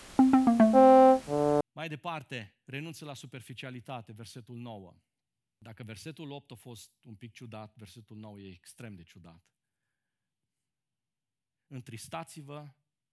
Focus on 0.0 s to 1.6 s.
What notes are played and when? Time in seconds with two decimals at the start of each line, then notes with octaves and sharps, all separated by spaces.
0.19 C4
0.33 C4
0.47 A#3
0.60 A3
0.74 C4
1.29 D3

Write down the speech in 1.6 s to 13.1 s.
Mai departe, renunță la superficialitate, versetul 9. Dacă versetul 8 a fost un pic ciudat, versetul 9 e extrem de ciudat. Întristați-vă,